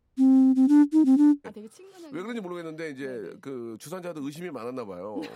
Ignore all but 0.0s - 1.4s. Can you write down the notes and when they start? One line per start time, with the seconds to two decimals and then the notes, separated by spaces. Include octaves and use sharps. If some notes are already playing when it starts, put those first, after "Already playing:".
0.18 C4
0.56 C4
0.68 D4
0.93 D#4
1.06 C4
1.18 D4